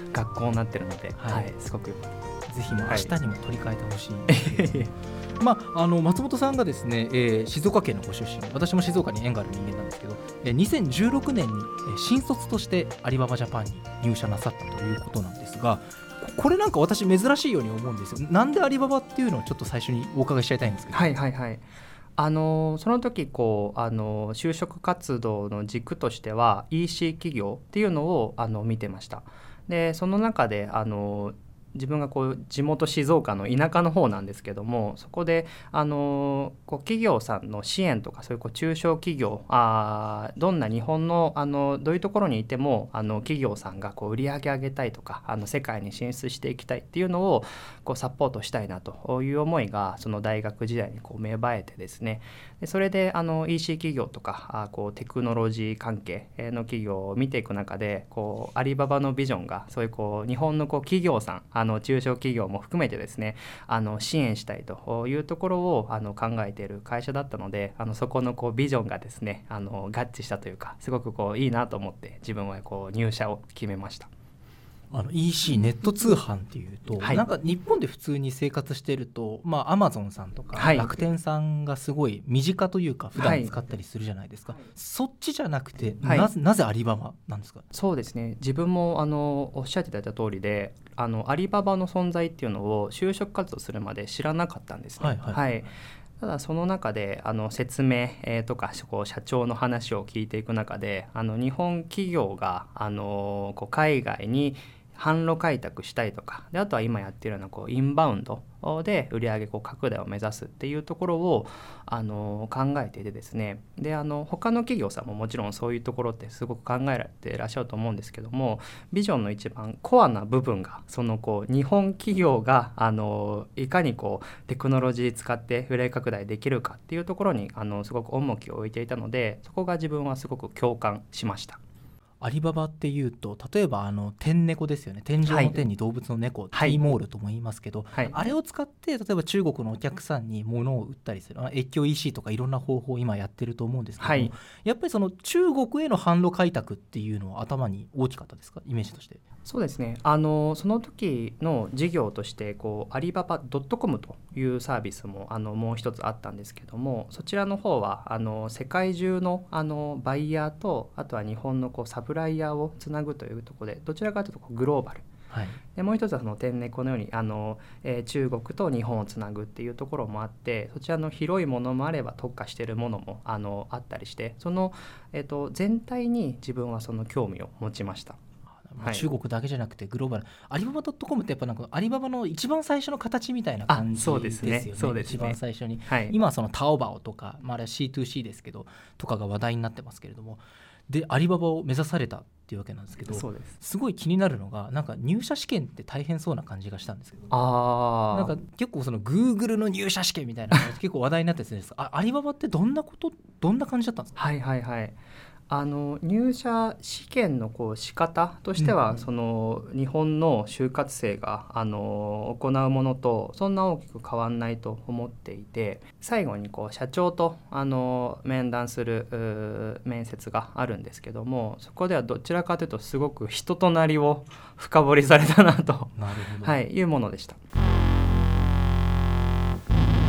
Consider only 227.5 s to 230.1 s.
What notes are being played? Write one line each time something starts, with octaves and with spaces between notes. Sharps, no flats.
F1
G#1 E2